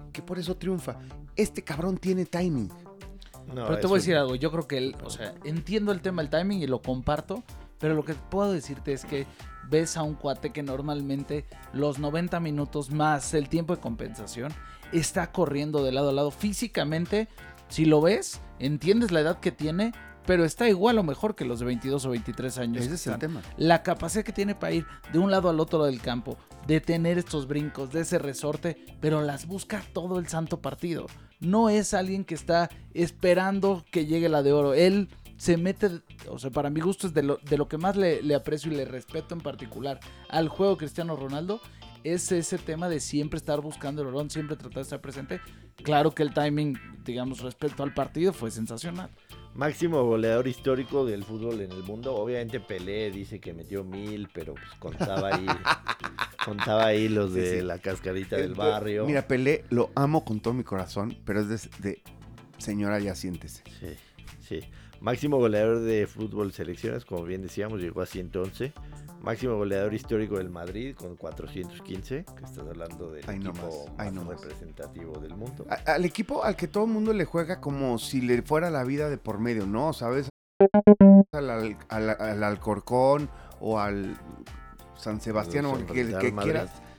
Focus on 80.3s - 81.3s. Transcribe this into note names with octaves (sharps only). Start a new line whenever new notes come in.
G3
G#3
G#3
G3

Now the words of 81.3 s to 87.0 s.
Al, al, al- al Alcorcón o al San Sebastián o el que, el quieras.